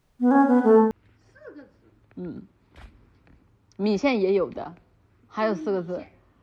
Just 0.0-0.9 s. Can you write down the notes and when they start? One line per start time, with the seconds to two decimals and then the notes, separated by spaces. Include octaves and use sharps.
0.20 B3
0.31 C#4
0.48 B3
0.64 A3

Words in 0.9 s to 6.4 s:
四个字。嗯，米线也有的，还有四个字，